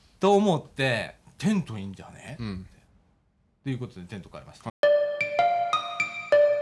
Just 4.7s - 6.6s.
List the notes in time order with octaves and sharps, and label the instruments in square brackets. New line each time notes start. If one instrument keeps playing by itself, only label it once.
[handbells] D5
D7
F5
D#6
D7
D5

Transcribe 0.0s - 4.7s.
と思って、テントいいんじゃね、っうん。ていうことでテント買いました。